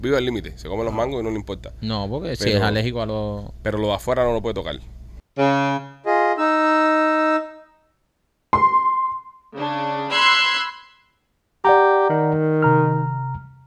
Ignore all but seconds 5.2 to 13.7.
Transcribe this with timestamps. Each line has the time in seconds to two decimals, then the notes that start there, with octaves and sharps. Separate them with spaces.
5.38 C#3
6.06 F4 G#4 D#5
6.38 D#4 E6
8.53 C6
9.53 C#3 D4
10.11 B5 C6 E6 F#6 G#6 C7
11.65 G4 D5 F#5 A#5
12.10 D#3
12.63 C3 A#5 F6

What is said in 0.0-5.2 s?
Vive al límite. Se come los mangos y no le importa. No, porque si Pero- es alérgico a los... Pero lo de afuera no lo puede tocar.